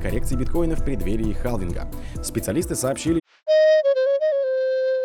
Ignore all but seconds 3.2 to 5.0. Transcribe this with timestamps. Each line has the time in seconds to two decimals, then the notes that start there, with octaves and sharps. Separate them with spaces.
3.48 D#5
3.84 C#5
3.95 C5
4.06 C#5
4.20 D#5
4.32 C#5
4.44 C5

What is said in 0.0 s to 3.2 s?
коррекции биткоина в преддверии халвинга. Специалисты сообщили,